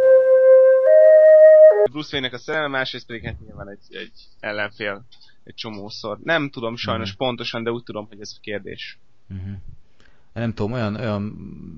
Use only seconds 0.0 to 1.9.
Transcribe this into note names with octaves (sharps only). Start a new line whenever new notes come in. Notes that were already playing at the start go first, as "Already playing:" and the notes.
Already playing: C5
D#5
G#4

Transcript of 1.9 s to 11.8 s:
Bruce Wayne-nek a szerelme, másrészt pedig hát nyilván egy, egy ellenfél egy csomószor. Nem tudom sajnos Mhm. pontosan, de úgy tudom, hogy ez a kérdés. Uh-huh. Nem tudom, olyan, olyan,